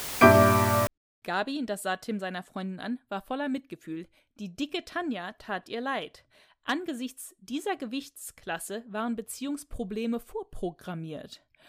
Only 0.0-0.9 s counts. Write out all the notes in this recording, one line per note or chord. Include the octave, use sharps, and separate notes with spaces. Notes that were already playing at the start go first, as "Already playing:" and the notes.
G2 A#2 E5 D6 G6 D7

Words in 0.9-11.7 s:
Gabi, das sah Tim seiner Freundin an, war voller Mitgefühl. Die dicke Tanja tat ihr leid. Angesichts dieser Gewichtsklasse waren Beziehungsprobleme vorprogrammiert.